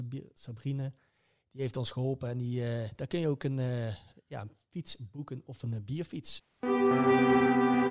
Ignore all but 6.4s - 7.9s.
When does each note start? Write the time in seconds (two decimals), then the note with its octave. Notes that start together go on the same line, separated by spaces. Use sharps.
6.63 B3 G4
6.91 C3
7.05 G4
7.19 B3
7.46 B3 G4
7.74 B3